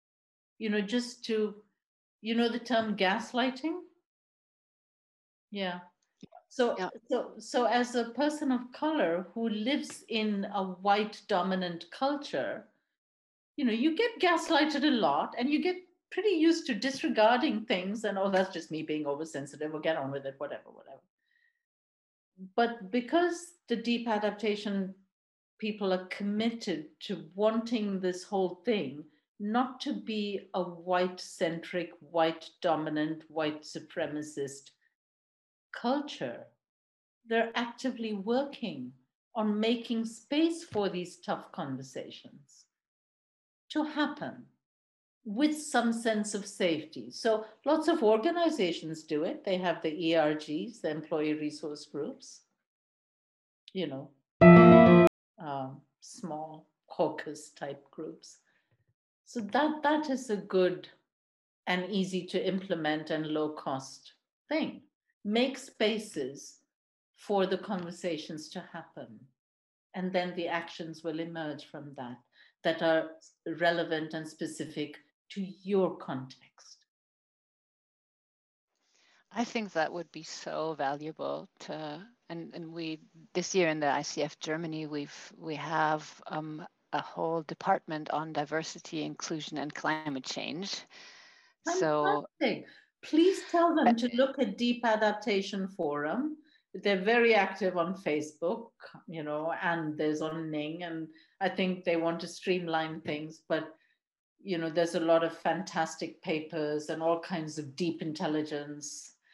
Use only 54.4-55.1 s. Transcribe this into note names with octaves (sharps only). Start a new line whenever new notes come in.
F3 E5
A#3
E4
F3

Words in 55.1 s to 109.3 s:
um, small caucus type groups. So that that is a good and easy to implement and low cost thing. Make spaces for the conversations to happen. And then the actions will emerge from that that are relevant and specific to your context. I think that would be so valuable to and and we this year in the ICF Germany we've we have um, a whole department on diversity, inclusion, and climate change. Fantastic. So please tell them to look at Deep Adaptation Forum. They're very active on Facebook, you know, and there's on Ning, and I think they want to streamline things, but you know, there's a lot of fantastic papers and all kinds of deep intelligence.